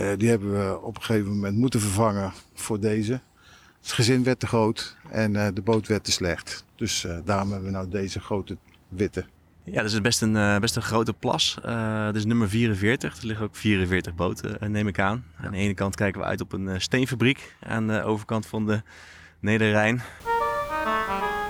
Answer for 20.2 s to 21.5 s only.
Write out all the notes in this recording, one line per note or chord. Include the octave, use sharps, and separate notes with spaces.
A#4
D5
D#4
A3
G3
G#4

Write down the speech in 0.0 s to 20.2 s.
die hebben we op een gegeven moment moeten vervangen voor deze. Het gezin werd te groot en de boot werd te slecht. Dus daarom hebben we nou deze grote witte. Ja, dat is best een, best een grote plas. dat is nummer 44. Er liggen ook 44 boten, neem ik aan. Aan de ene kant kijken we uit op een steenfabriek. Aan de overkant van de Nederrijn.